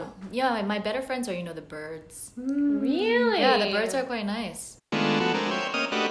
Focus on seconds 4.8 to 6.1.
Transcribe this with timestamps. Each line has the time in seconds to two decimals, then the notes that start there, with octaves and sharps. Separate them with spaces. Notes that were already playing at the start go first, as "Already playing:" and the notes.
4.92 D#3 G#3 A3 B3 D4 F4
5.20 F3 B3 F#4 A4
5.34 G#3 C4 D4 A#4
5.51 C5 C#5 E5 G5
5.74 A#3 C#4 D#5 D#6 F6
5.92 A3 D4 F#4 G4 B4 D#5